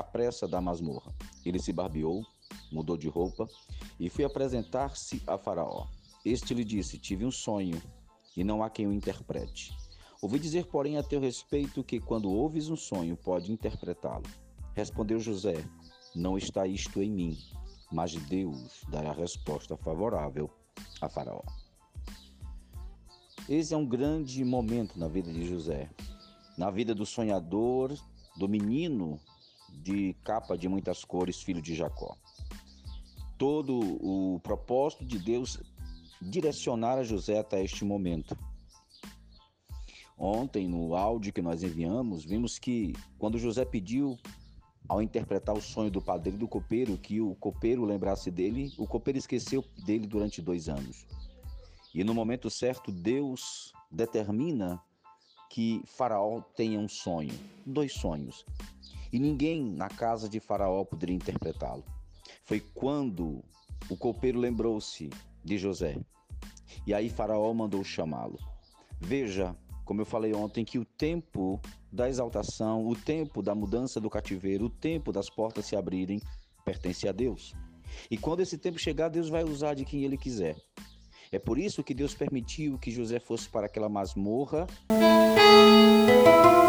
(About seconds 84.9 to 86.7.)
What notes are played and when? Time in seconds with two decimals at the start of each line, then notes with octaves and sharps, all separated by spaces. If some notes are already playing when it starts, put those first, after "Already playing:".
Already playing: A3
85.01 E4
85.37 A3 G#4
86.08 B3
86.26 E4
86.44 F4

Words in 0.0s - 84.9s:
pressa da masmorra. Ele se barbeou, mudou de roupa e foi apresentar-se a Faraó. Este lhe disse: Tive um sonho e não há quem o interprete. Ouvi dizer, porém, a teu respeito que quando ouves um sonho, pode interpretá-lo. Respondeu José: Não está isto em mim, mas Deus dará resposta favorável a Faraó. Esse é um grande momento na vida de José, na vida do sonhador, do menino de capa de muitas cores, filho de Jacó. Todo o propósito de Deus direcionar a José até este momento. Ontem, no áudio que nós enviamos, vimos que quando José pediu, ao interpretar o sonho do padre do copeiro, que o copeiro lembrasse dele, o copeiro esqueceu dele durante dois anos. E no momento certo, Deus determina que Faraó tenha um sonho, dois sonhos. E ninguém na casa de Faraó poderia interpretá-lo. Foi quando o copeiro lembrou-se de José. E aí Faraó mandou chamá-lo. Veja, como eu falei ontem, que o tempo da exaltação, o tempo da mudança do cativeiro, o tempo das portas se abrirem, pertence a Deus. E quando esse tempo chegar, Deus vai usar de quem ele quiser. É por isso que Deus permitiu que José fosse para aquela masmorra